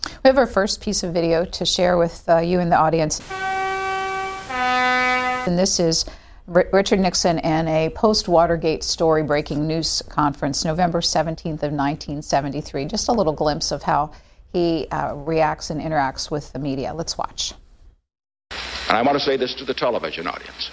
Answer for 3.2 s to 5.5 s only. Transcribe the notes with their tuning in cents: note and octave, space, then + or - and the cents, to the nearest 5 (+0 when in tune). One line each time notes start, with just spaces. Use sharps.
G4 -40
B3 +35